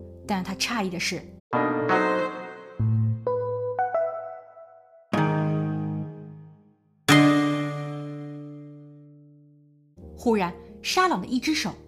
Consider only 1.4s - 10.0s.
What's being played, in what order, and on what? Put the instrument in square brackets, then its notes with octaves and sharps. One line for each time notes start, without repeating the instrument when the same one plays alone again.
[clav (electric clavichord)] B2 [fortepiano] A#3 D4 D#4 [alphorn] A4
[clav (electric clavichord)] F#3 [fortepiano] C4 D#4 F#4 [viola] C5
[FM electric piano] A2
B4
F#5
E5
[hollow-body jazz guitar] G#2 D#3
[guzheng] D3 D#5 C6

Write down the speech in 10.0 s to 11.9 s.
忽然沙朗的一只手